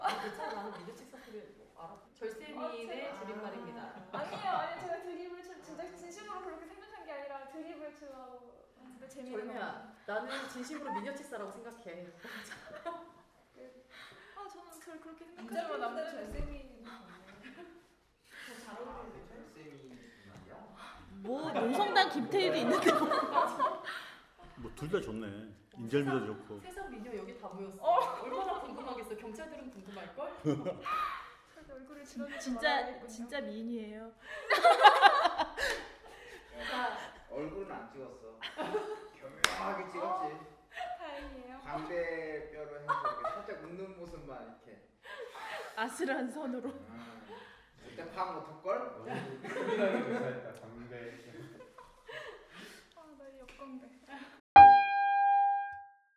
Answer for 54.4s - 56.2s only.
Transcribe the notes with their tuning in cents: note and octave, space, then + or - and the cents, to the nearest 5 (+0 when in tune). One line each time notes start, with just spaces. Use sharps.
G5 +35